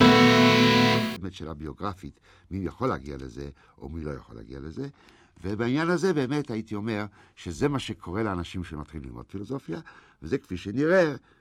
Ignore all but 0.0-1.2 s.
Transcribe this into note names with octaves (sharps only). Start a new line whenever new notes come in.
A#2 D#3 F#3 A3 B3 E4 F#4 B4